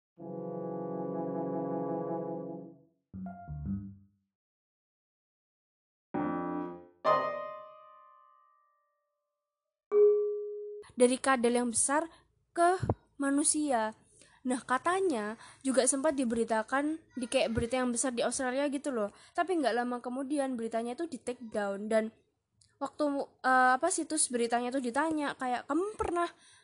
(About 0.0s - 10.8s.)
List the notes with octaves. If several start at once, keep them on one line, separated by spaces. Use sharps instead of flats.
F#2 C#3 E3 F3
F#2
F5
D2
G2
F2 D4
D5 D#5 C6 D#6
G#4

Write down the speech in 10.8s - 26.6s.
Dari kadal yang besar ke manusia nah katanya juga sempat diberitakan di kayak berita yang besar di Australia gitu loh. Tapi nggak lama kemudian beritanya itu di take down dan waktu uh, apa situs beritanya itu ditanya kayak kamu pernah